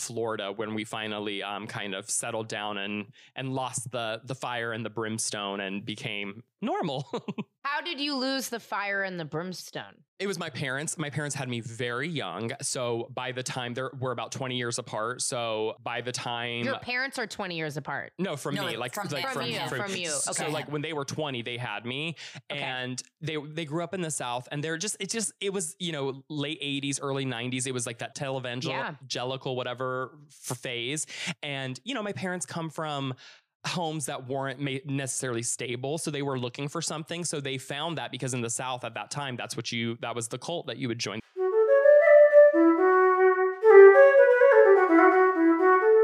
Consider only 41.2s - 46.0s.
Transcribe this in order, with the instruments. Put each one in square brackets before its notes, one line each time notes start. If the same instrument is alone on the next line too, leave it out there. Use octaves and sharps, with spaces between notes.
[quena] F#4
A4
C#5
D5
E5
D5
D5
E4
F#4
A4
G4
C#5
B4
B4
C#5
A4
G4
F#4
E4
F#4
F#4
E4
F#4
A4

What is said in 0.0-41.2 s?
Florida when we finally um, kind of settled down and and lost the the fire and the brimstone and became normal. How did you lose the fire and the brimstone? It was my parents. My parents had me very young. So by the time they're we're about 20 years apart. So by the time Your parents are 20 years apart. no, from No, me, like from like them. From you, from you. So like when they were 20, they had me Okay. and they they grew up in the South and they're just it just it was, you know, late 80s, early 90s. It was like that televangelical, whatever f- phase. And, you know, my parents come from homes that weren't necessarily stable so they were looking for something. So they found that because in the south at that time that's what you that was the cult that you would join.